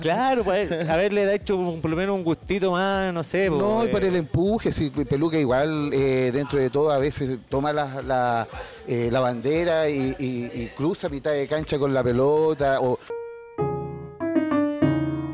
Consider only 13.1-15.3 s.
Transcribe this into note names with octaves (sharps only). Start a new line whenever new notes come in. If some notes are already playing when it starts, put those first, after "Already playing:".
Already playing: A#4
E2 C#3 F3 G#4
E4
D#4
D4
E2 C#3 E3 D#4